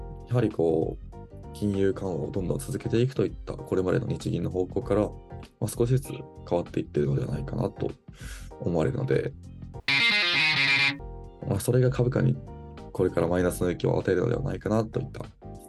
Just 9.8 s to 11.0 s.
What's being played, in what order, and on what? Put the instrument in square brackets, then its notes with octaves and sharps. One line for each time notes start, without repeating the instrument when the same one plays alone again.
[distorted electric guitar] C#3
A#3
G#3
F3
C#3
D#3
C#3
C#3
C#3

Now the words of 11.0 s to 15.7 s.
まあ、それが株価にこれからマイナスの影響を与えるのではないかなといった